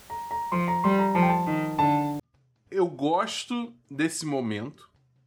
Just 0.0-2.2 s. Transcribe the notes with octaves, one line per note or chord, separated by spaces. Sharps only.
A#5
A#5
F3 C6
A#5
G3 C6
A#5
F3 A5
G5
A5
D#3
D3 A5